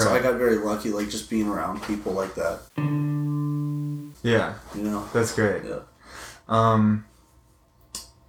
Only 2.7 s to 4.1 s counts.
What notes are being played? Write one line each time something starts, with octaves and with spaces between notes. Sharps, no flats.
D3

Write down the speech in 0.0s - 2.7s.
So I got very lucky like just being around people like that.